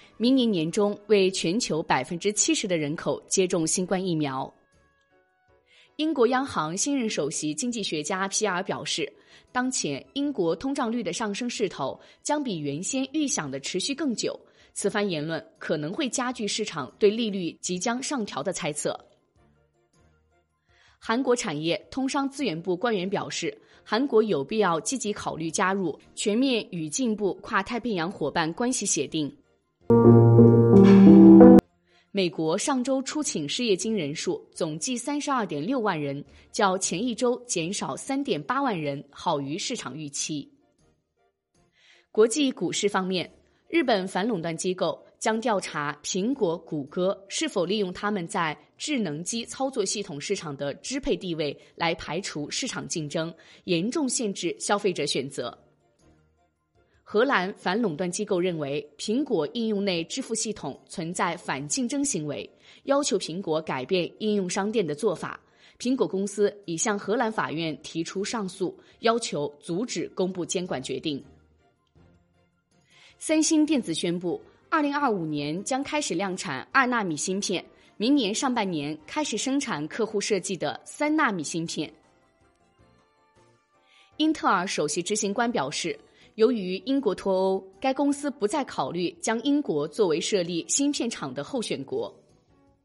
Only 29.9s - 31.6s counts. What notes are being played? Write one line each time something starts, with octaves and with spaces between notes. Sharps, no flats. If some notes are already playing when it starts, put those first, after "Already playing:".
Already playing: A#2 A#3
A#2
A#3
G3
E3
B3